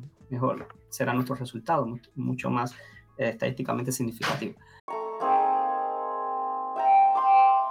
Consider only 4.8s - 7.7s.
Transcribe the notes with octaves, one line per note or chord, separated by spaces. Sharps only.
A3 A#5 C#6
A#3 C4 D#4 G#4
E5 G5 A#5
G5 C6 D6